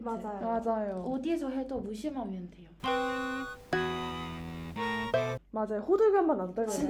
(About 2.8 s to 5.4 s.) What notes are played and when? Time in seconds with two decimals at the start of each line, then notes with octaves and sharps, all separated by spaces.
2.84 C4 B4 G5 C6 C#6 D#6 F#6
3.73 E2 F#4 B5 D#6 G#6
4.76 A2 A3 A#4 A#5 C#6
5.14 B2 A4 C5 E5 D6